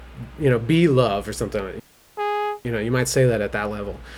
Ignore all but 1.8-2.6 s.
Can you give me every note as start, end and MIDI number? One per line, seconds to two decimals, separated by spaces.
2.18 2.54 68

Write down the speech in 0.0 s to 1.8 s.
you know, be love or something.